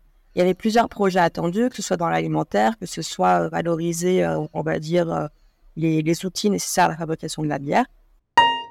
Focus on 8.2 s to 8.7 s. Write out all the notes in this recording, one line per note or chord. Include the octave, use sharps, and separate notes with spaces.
A#5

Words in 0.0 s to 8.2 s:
il y avait plusieurs projets attendus, que ce soit dans l'alimentaire, que ce soit euh, valoriser, euh, on va dire, euh, les, les, outils nécessaires à la fabrication de la bière.